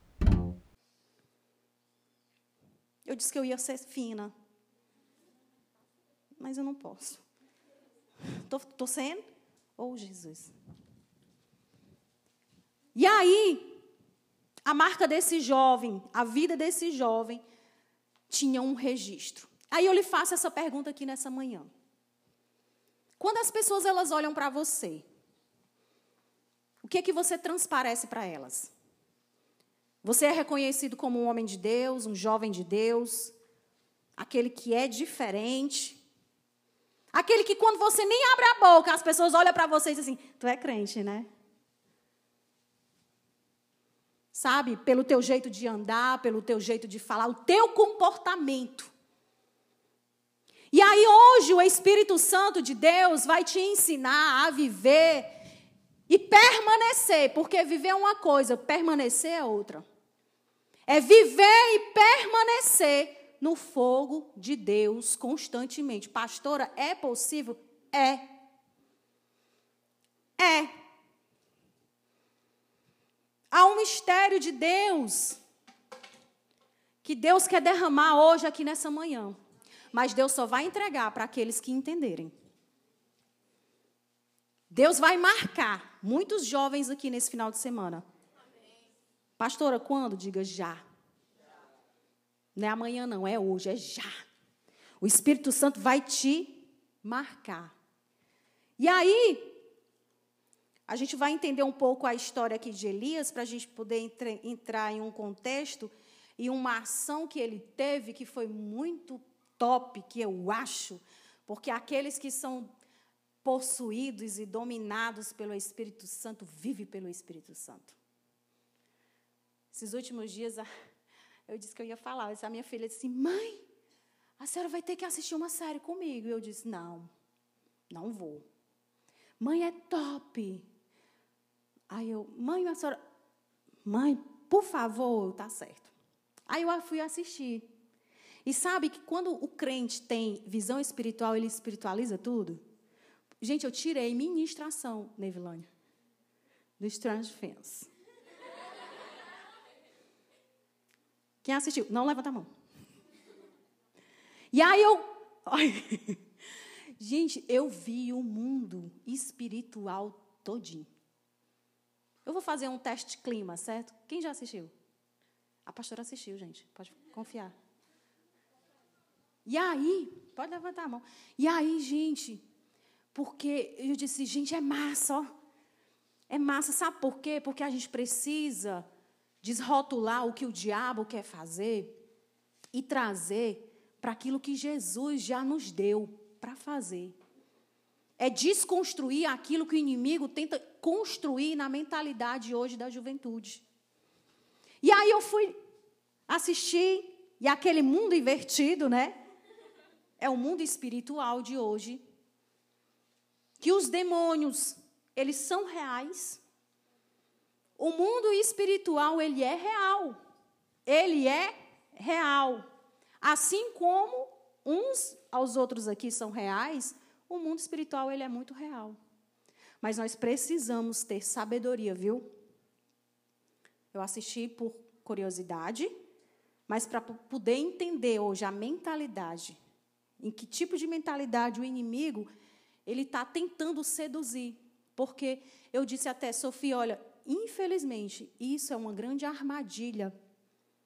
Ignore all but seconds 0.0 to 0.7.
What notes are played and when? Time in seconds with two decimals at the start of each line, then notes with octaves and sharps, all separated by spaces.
0.21 G3
0.26 G2
0.32 F2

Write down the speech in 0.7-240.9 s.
Eu disse que eu ia ser fina. Mas eu não posso. Estou sendo? Oh, Jesus. E aí, a marca desse jovem, a vida desse jovem, tinha um registro. Aí eu lhe faço essa pergunta aqui nessa manhã. Quando as pessoas elas olham para você, o que é que você transparece para elas? Você é reconhecido como um homem de Deus, um jovem de Deus, aquele que é diferente, aquele que quando você nem abre a boca, as pessoas olham para você e dizem assim: "Tu é crente, né?" Sabe, pelo teu jeito de andar, pelo teu jeito de falar, o teu comportamento. E aí hoje o Espírito Santo de Deus vai te ensinar a viver e permanecer, porque viver é uma coisa, permanecer é outra. É viver e permanecer no fogo de Deus constantemente. Pastora, é possível? É. É. Há um mistério de Deus que Deus quer derramar hoje aqui nessa manhã. Mas Deus só vai entregar para aqueles que entenderem. Deus vai marcar muitos jovens aqui nesse final de semana. Pastora, quando? Diga já. Não é amanhã, não, é hoje, é já. O Espírito Santo vai te marcar. E aí, a gente vai entender um pouco a história aqui de Elias, para a gente poder entre, entrar em um contexto e uma ação que ele teve que foi muito top que eu acho, porque aqueles que são possuídos e dominados pelo Espírito Santo vivem pelo Espírito Santo. Esses últimos dias, eu disse que eu ia falar. A minha filha disse: Mãe, a senhora vai ter que assistir uma série comigo. E eu disse: Não, não vou. Mãe, é top. Aí eu, mãe, a senhora. Mãe, por favor, tá certo. Aí eu fui assistir. E sabe que quando o crente tem visão espiritual, ele espiritualiza tudo? Gente, eu tirei ministração, Nevilânia, do Strange Fence. Quem assistiu? Não levanta a mão. E aí eu. Gente, eu vi o mundo espiritual todinho. Eu vou fazer um teste clima, certo? Quem já assistiu? A pastora assistiu, gente. Pode confiar. E aí, pode levantar a mão. E aí, gente, porque eu disse, gente, é massa, ó. É massa, sabe por quê? Porque a gente precisa desrotular o que o diabo quer fazer e trazer para aquilo que Jesus já nos deu para fazer. É desconstruir aquilo que o inimigo tenta construir na mentalidade hoje da juventude. E aí eu fui assistir, e aquele mundo invertido, né? é o mundo espiritual de hoje, que os demônios, eles são reais. O mundo espiritual, ele é real. Ele é real. Assim como uns aos outros aqui são reais, o mundo espiritual, ele é muito real. Mas nós precisamos ter sabedoria, viu? Eu assisti por curiosidade, mas para poder entender hoje a mentalidade em que tipo de mentalidade o inimigo ele está tentando seduzir. Porque eu disse até, Sofia, olha, infelizmente, isso é uma grande armadilha